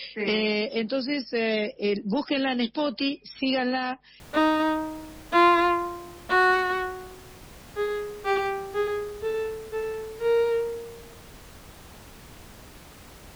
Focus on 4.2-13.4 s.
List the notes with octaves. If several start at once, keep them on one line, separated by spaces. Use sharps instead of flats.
D#4
F4
F#4
G#4
G4
G#4
A4
A4
A#4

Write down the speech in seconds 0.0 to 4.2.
Eh, entonces, eh, eh, búsquenla en Spotify, síganla